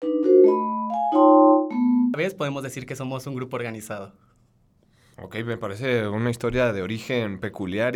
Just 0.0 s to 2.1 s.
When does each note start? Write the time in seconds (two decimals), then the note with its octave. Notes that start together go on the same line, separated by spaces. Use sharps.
0.02 D4 D#4 B4
0.23 D4 F4 F#4 A#4 C5
0.44 A3 D#5 B5
0.90 F5 G#5
1.12 D#4 F4 C#5 G5 A5 C6
1.70 A3 B3